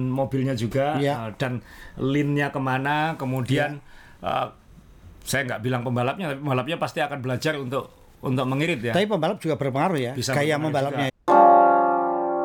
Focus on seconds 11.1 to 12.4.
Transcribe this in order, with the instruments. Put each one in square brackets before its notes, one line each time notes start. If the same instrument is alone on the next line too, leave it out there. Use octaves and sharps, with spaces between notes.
[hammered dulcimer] F3 G3 C#4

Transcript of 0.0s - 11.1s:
mobilnya juga Ya. uh, dan linnya ke mana kemudian uh, saya nggak bilang pembalapnya tapi pembalapnya pasti akan belajar untuk untuk mengirit ya Tapi pembalap juga berpengaruh ya, bisa gaya berpengaruh membalapnya